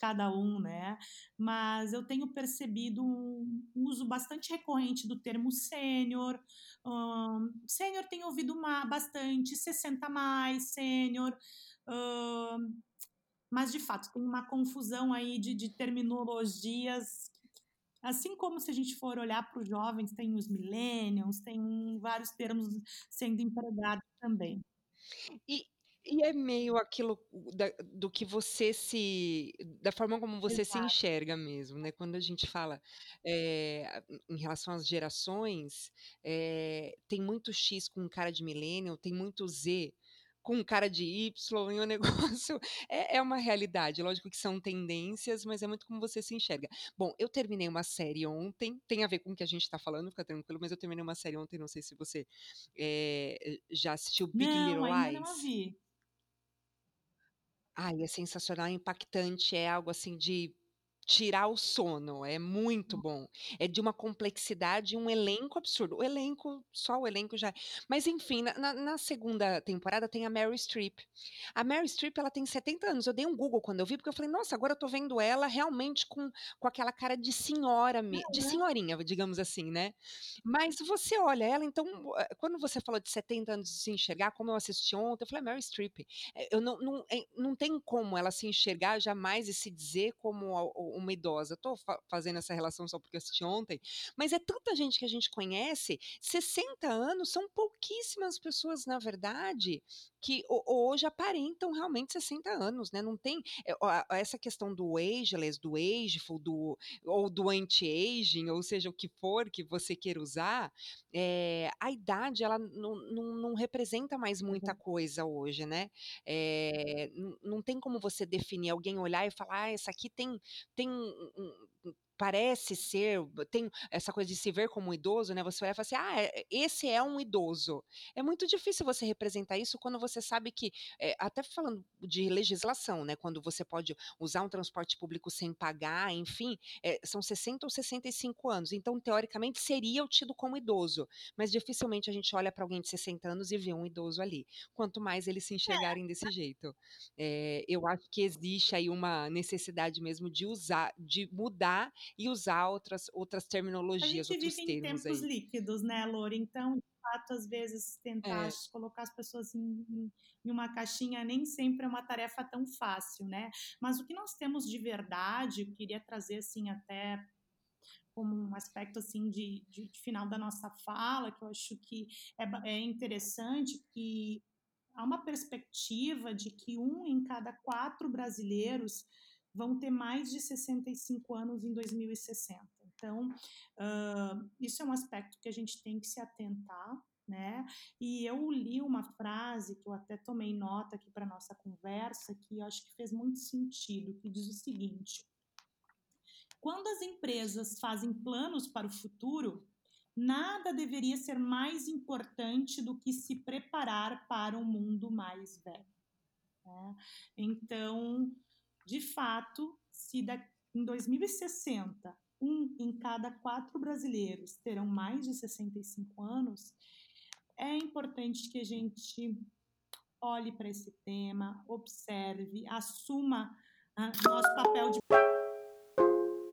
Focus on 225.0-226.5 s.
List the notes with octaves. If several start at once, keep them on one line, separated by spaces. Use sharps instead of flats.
G#4 C#5 E5 G5
F4 G#4 C5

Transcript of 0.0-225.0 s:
cada um, né? Mas eu tenho percebido um uso bastante recorrente do termo sênior. Um, sênior tem ouvido uma, bastante, 60 mais, sênior. Um, mas, de fato, tem uma confusão aí de, de terminologias Assim como se a gente for olhar para os jovens, tem os millennials, tem vários termos sendo empregados também. E, e é meio aquilo da, do que você se. da forma como você se enxerga mesmo, né? Quando a gente fala é, em relação às gerações, é, tem muito X com cara de millennial, tem muito Z com cara de Y e o negócio é, é uma realidade. Lógico que são tendências, mas é muito como você se enxerga. Bom, eu terminei uma série ontem, tem a ver com o que a gente está falando, fica tranquilo, mas eu terminei uma série ontem, não sei se você é, já assistiu Big não, Little ainda Lies. Não vi. Ai, é sensacional, é impactante, é algo assim de tirar o sono, é muito bom. É de uma complexidade, um elenco absurdo. O elenco, só o elenco já. Mas enfim, na, na segunda temporada tem a Mary Streep. A Mary Streep, ela tem 70 anos. Eu dei um Google quando eu vi, porque eu falei, nossa, agora eu tô vendo ela realmente com, com aquela cara de senhora, de senhorinha, digamos assim, né? Mas você olha ela, então, eh, quando você falou de 70 anos de se enxergar, como eu assisti ontem, eu falei, Mary Streep. Eh, eu não, não, eh, não tem como ela se enxergar jamais e se dizer como uma idosa. Estou fa fazendo essa relação só porque assisti ontem, mas é tanta gente que a gente conhece. 60 anos são pouquíssimas pessoas, na verdade, que hoje aparentam realmente 60 anos, né? Não tem eh, essa questão do ageless, do ageful, do, ou do anti-aging, ou seja, o que for que você queira usar, é, a idade ela não, não, não representa mais muita uhum. coisa hoje, né? É, não tem como você definir alguém olhar e falar, ah, essa aqui tem, tem um, parece ser, tem essa coisa de se ver como idoso, né? Você vai falar assim, ah, é, esse é um idoso. É muito difícil você representar isso quando você sabe que, é, até falando de legislação, né? Quando você pode usar um transporte público sem pagar, enfim, é, são 60 ou 65 anos. Então, teoricamente, seria o tido como idoso. Mas dificilmente a gente olha para alguém de 60 anos e vê um idoso ali. Quanto mais eles se enxergarem desse jeito. eu acho que existe aí uma necessidade mesmo de usar, de mudar e usar outras, outras terminologias, outros termos aí. A gente vive em tempos líquidos, né, Lore? Então, de fato, às vezes, tentar é. colocar as pessoas em, em, em, uma caixinha nem sempre é uma tarefa tão fácil, né? Mas o que nós temos de verdade, eu queria trazer, assim, até como um aspecto assim de, de, de, final da nossa fala, que eu acho que é, é interessante, que há uma perspectiva de que um em cada quatro brasileiros vão ter mais de 65 anos em 2060. Então, uh, isso é um aspecto que a gente tem que se atentar, né? E eu li uma frase que eu até tomei nota aqui para nossa conversa, que acho que fez muito sentido, que diz o seguinte: quando as empresas fazem planos para o futuro, nada deveria ser mais importante do que se preparar para um mundo mais velho. Né? Então, de fato, se da, em 2060 um em cada quatro brasileiros terão mais de 65 anos, é importante que a gente olhe para esse tema, observe, assuma uh, nosso papel de